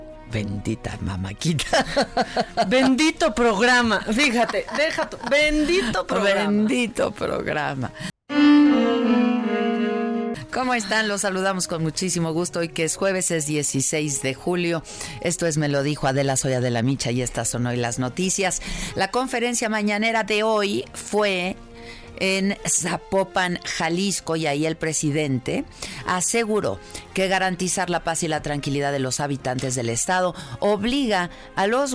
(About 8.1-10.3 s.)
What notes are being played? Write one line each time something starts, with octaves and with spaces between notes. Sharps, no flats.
C4 D4
A#3 C4
A3 B3
G#3 A#3
G#3 A#3